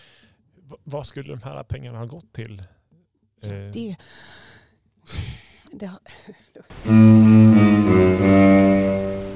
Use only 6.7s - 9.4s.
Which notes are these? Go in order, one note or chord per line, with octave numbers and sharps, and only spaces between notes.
A2
A2
G#2
F#2
G2